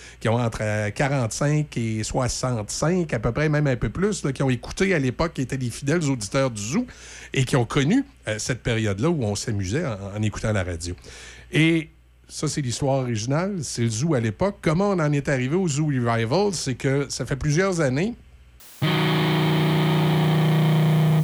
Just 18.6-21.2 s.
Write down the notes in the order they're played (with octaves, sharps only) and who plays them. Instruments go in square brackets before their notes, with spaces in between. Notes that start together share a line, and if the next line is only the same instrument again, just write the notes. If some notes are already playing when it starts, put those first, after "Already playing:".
[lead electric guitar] D#3 F#3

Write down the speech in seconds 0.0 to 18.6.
qui ont entre euh, 45 et 65, à peu près, même un peu plus, là, qui ont écouté à l'époque, qui étaient des fidèles auditeurs du Zoo et qui ont connu euh, cette période-là où on s'amusait en, en écoutant la radio. Et ça, c'est l'histoire originale. C'est le Zoo à l'époque. Comment on en est arrivé au Zoo Revival? C'est que ça fait plusieurs années